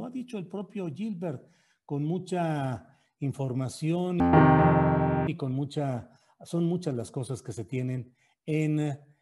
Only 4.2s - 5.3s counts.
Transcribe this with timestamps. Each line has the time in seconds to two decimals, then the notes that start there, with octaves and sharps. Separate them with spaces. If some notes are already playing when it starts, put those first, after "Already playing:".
Already playing: F2
4.33 C3 D#3
4.59 F2